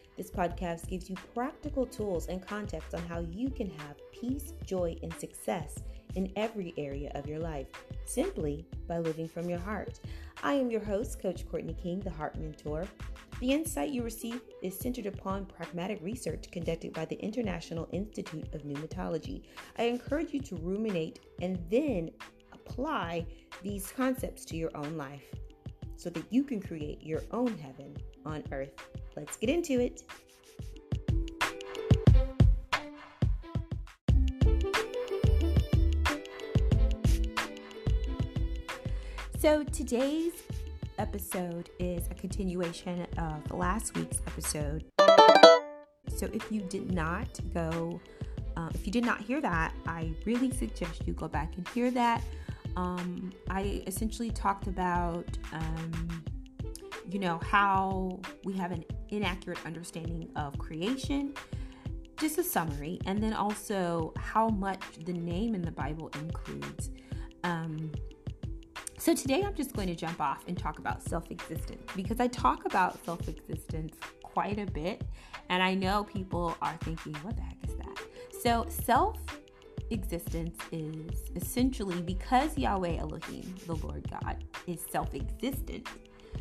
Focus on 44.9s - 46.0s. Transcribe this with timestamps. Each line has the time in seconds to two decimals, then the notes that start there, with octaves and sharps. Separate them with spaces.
44.99 G3 D5
45.08 E5
45.18 A4 D5
45.28 D4 E5
45.35 G5
45.43 B4 E5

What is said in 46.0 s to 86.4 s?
So, if you did not go, uh, if you did not hear that, I really suggest you go back and hear that. Um, I essentially talked about, um, you know, how we have an inaccurate understanding of creation, just a summary, and then also how much the name in the Bible includes. Um, so today I'm just going to jump off and talk about self existence because I talk about self existence quite a bit, and I know people are thinking, what the heck is that? So, self existence is essentially because Yahweh Elohim, the Lord God, is self existent,